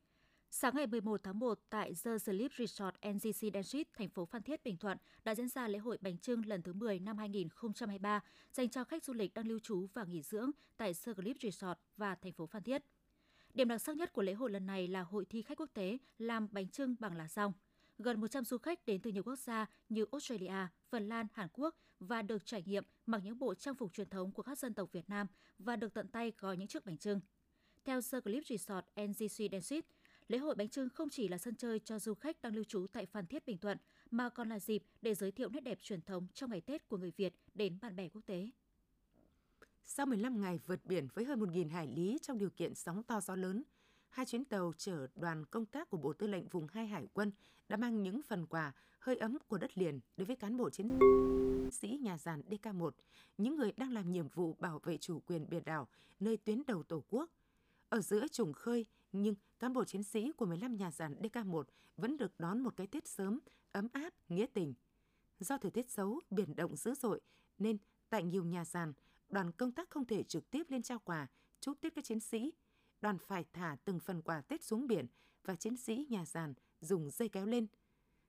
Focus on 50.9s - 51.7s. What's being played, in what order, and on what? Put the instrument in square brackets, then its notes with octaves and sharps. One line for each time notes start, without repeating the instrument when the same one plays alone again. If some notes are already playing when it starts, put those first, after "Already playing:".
Already playing: [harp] F3 C4 F4
[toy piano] G4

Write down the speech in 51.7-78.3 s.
sĩ nhà giàn DK1, những người đang làm nhiệm vụ bảo vệ chủ quyền biển đảo nơi tuyến đầu Tổ quốc. Ở giữa trùng khơi, nhưng cán bộ chiến sĩ của 15 nhà giàn DK1 vẫn được đón một cái Tết sớm, ấm áp, nghĩa tình. Do thời tiết xấu, biển động dữ dội, nên tại nhiều nhà giàn, đoàn công tác không thể trực tiếp lên trao quà, chúc Tết các chiến sĩ– đoàn phải thả từng phần quà Tết xuống biển và chiến sĩ nhà giàn dùng dây kéo lên.